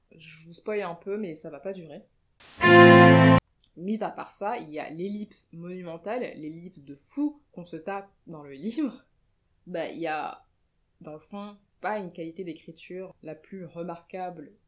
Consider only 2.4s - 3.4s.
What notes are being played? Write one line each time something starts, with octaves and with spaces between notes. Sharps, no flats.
A2 E3 A3 C4 F4